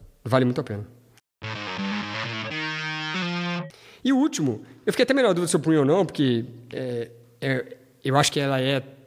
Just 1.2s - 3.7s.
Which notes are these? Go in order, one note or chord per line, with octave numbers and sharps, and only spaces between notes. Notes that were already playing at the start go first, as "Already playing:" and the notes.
A2
G#2
F#2
G2
G#2
G#2
A2
A#2
A2
D#3
F#3
F3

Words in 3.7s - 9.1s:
E o último, eu fiquei até na dúvida se eu punho ou não, porque é, é, eu acho que ela é